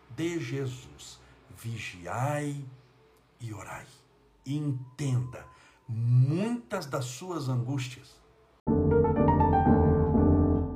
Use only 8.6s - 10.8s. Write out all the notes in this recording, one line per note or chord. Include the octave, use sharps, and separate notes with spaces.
F1 D#2 D3 A3 D4 A4
A#4
A4
F1 D#2 D3 A3 D4 D5
A#5
A5
G5
F1 D#2 D3 A3 D4
F1 D#2 D3 A3 D4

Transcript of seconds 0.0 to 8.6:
de Jesus. Vigiai e orai. Entenda, muitas das suas angústias